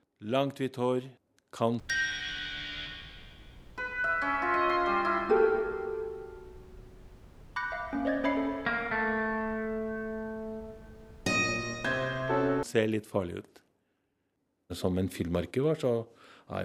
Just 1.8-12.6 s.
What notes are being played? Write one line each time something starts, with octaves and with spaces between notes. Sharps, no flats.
D3 F#4 G6 A#6
B4
E5
C#4
F4
D#5
C6
G3
E4
F#4 G4 A4 A#4
B5 D6 F#6 G6 A#6 C#7
E5 F5
A#3 C#4
C5 D5 D#5 G#6 A6
C#4 C#5 E5 B5 C7 C#7
A4
A#3
A3
A#2 D#5
C3 C5 E5 G6 G#6
C#4 F#4 A4 C#5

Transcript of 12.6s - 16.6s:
se litt farlig ut. Som en filmarkivar så er